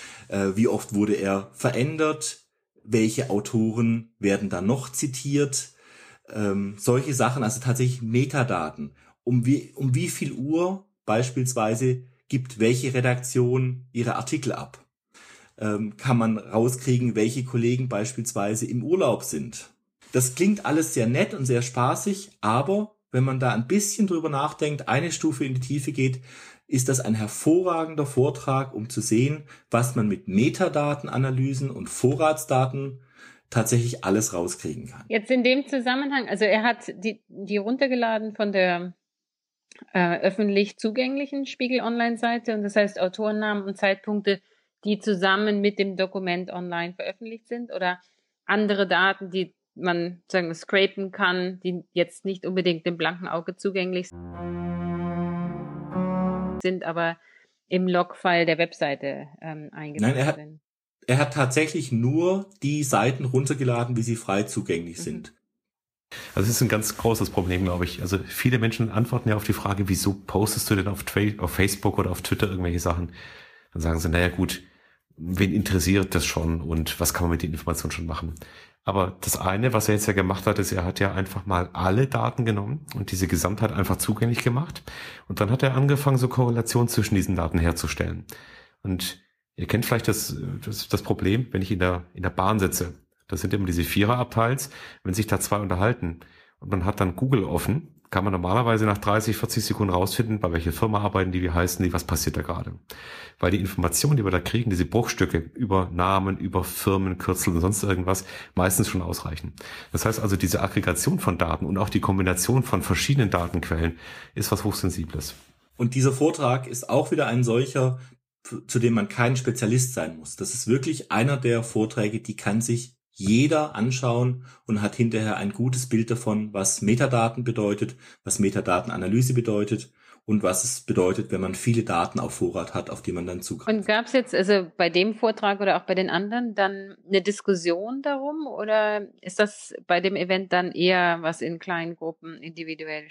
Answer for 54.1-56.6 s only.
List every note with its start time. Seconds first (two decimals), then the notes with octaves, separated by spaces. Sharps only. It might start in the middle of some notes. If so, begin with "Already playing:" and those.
Already playing: F2
54.33 F3
55.39 D2
55.93 F#3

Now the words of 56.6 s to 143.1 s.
sind, aber im Logfile der Webseite ähm, eingetragen Nein, er hat, sind. Er hat tatsächlich nur die Seiten runtergeladen, wie sie frei zugänglich mhm. sind. Also das ist ein ganz großes Problem, glaube ich. Also viele Menschen antworten ja auf die Frage, wieso postest du denn auf, auf Facebook oder auf Twitter irgendwelche Sachen? Dann sagen sie, naja gut, wen interessiert das schon und was kann man mit den Informationen schon machen. Aber das eine, was er jetzt ja gemacht hat, ist, er hat ja einfach mal alle Daten genommen und diese Gesamtheit einfach zugänglich gemacht. Und dann hat er angefangen, so Korrelationen zwischen diesen Daten herzustellen. Und ihr kennt vielleicht das, das, das Problem, wenn ich in der, in der Bahn sitze. Das sind immer diese Viererabteils, wenn sich da zwei unterhalten und man hat dann Google offen kann man normalerweise nach 30, 40 Sekunden rausfinden, bei welcher Firma arbeiten die, wie heißen die, was passiert da gerade. Weil die Informationen, die wir da kriegen, diese Bruchstücke über Namen, über Firmenkürzel und sonst irgendwas, meistens schon ausreichen. Das heißt also, diese Aggregation von Daten und auch die Kombination von verschiedenen Datenquellen ist was Hochsensibles. Und dieser Vortrag ist auch wieder ein solcher, zu dem man kein Spezialist sein muss. Das ist wirklich einer der Vorträge, die kann sich jeder anschauen und hat hinterher ein gutes Bild davon, was Metadaten bedeutet, was Metadatenanalyse bedeutet und was es bedeutet, wenn man viele Daten auf Vorrat hat, auf die man dann zugreift. Und gab es jetzt also bei dem Vortrag oder auch bei den anderen dann eine Diskussion darum oder ist das bei dem Event dann eher was in kleinen Gruppen individuell